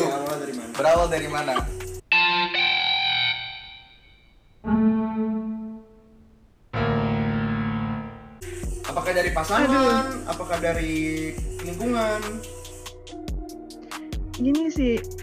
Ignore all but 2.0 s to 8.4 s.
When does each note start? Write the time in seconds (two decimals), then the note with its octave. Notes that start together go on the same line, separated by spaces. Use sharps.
2.13 F4 A5
2.55 F#5 G5
4.64 A3
6.73 A1 D2 A#3